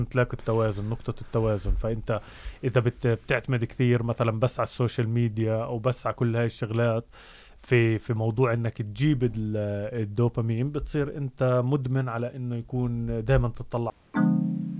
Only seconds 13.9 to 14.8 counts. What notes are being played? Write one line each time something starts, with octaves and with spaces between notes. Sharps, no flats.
D3 F3 G#3 B3 D4